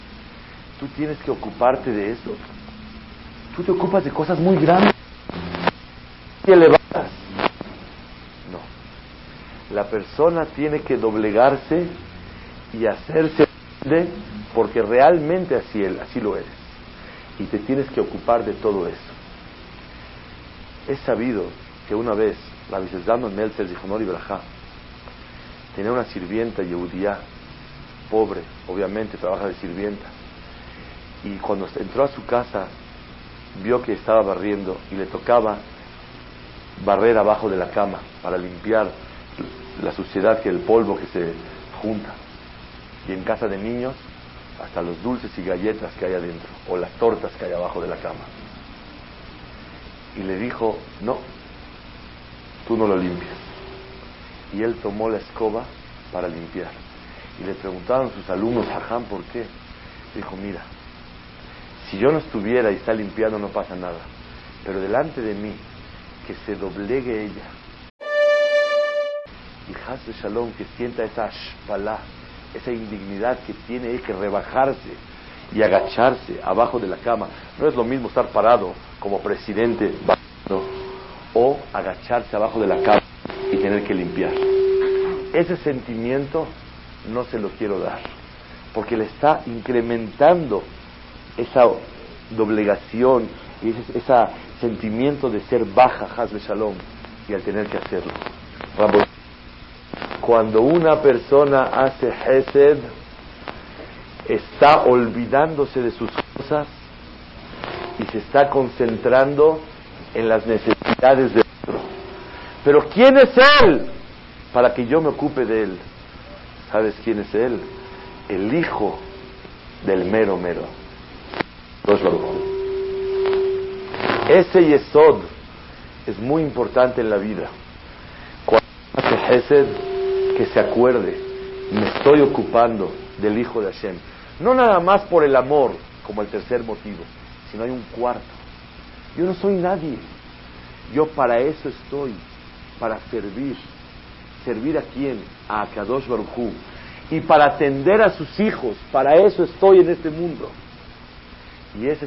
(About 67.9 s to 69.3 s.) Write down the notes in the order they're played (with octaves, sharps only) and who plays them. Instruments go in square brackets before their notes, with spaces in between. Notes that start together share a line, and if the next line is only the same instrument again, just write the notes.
[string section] D5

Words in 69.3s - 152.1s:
Y Haz de Shalom, que sienta esa shpalá, esa indignidad que tiene que rebajarse y agacharse abajo de la cama. No es lo mismo estar parado como presidente o agacharse abajo de la cama y tener que limpiar. Ese sentimiento no se lo quiero dar, porque le está incrementando esa doblegación y ese, sentimiento de ser baja, Hazbe Shalom, y al tener que hacerlo. Cuando una persona hace Hesed, está olvidándose de sus cosas y se está concentrando en las necesidades de. Pero ¿quién es Él para que yo me ocupe de Él? ¿Sabes quién es Él? El hijo del mero mero. Ese Yesod es muy importante en la vida. Cuando que se acuerde, me estoy ocupando del Hijo de Hashem. No nada más por el amor, como el tercer motivo, sino hay un cuarto. Yo no soy nadie. Yo para eso estoy, para servir. ¿Servir a quién? A Akadosh Baruj Y para atender a sus hijos, para eso estoy en este mundo. Y ese